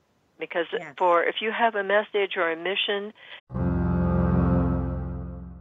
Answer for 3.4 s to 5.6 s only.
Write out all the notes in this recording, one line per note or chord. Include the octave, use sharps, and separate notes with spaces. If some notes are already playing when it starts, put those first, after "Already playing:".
C2 F2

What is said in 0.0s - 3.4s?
Because for if you have a message or a mission,